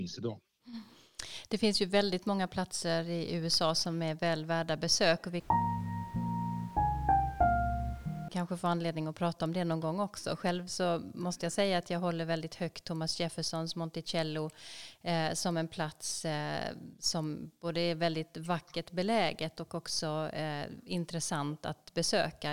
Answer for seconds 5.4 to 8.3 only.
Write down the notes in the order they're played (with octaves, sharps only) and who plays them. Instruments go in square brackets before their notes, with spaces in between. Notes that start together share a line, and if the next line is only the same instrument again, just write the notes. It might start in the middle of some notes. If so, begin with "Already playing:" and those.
[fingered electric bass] G#2 F3 A#3 [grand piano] A#5
[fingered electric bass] A#2 F3 A#3
[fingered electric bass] C2 C3 D#3 [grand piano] G#5
[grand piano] G5
[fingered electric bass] C2 A#2 G3 A#3 [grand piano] F5
[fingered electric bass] D#3 G3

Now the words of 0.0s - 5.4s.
minst idag. Mm. Det finns ju väldigt många platser i USA som är väl värda besök och vi